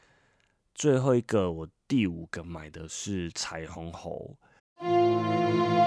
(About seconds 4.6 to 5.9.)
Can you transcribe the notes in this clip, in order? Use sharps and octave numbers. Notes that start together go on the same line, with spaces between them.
A2 E3 F4
F4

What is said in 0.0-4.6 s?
最后一个，我第五个买的是彩虹猴，